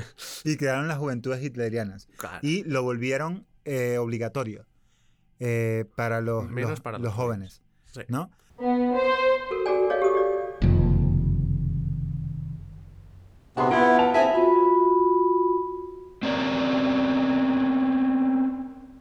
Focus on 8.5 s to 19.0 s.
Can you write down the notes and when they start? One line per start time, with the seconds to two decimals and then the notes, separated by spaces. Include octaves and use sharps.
8.61 B3
8.96 C5
9.51 F#4 A4 A#4
9.66 F#4 G#4 A4 D5 G#5
9.90 G#4 C#5 D#5 F5
10.02 G4 A4 D#6
10.15 G4 D5
10.62 F#1 F2 C3 D#3 G3
13.57 C3 B3 D4 F#4 G#4 B5 C6
13.71 B3 E4 F4 D7
13.99 A5 F7
14.14 C4 E4 G#4 E5 G#5
14.34 F4 F#4 B5
16.23 C4 C#4 A#4 D5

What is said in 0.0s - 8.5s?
y crearon las juventudes hitlerianas. Y lo volvieron eh, obligatorio eh, para los, los, los, jóvenes. ¿no?